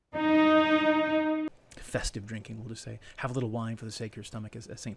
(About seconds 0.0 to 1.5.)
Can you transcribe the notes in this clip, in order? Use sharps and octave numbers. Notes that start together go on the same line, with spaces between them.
D#4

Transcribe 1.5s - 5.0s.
festive drinking, we'll just say. Have a little wine for the sake of your stomach, as, as St.